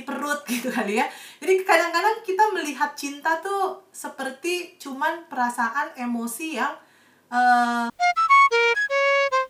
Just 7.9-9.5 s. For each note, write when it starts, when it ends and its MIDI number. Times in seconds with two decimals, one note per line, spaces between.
8.00 8.10 77
8.16 8.26 88
8.29 8.46 85
8.51 8.73 70
8.75 8.86 92
8.90 9.27 73
9.31 9.41 72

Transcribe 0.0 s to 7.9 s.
perut gitu kali ya. Jadi kadang-kadang kita melihat cinta tuh seperti cuman perasaan emosi yang eh,